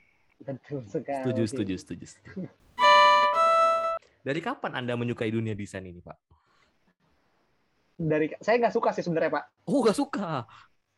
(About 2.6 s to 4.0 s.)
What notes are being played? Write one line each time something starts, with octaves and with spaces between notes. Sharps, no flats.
D5 B5
E5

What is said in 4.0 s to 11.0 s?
Dari kapan Anda menyukai dunia desain ini, Pak? Dari saya nggak suka sih sebenarnya pak Oh, gak suka.